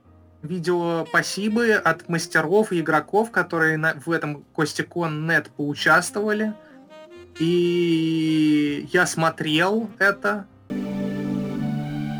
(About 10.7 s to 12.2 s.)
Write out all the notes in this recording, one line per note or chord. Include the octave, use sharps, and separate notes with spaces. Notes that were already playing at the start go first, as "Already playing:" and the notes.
Already playing: C#3 G3 B3 D4 A4 D5
A4
A4
D3 A3 D4 F#5
G5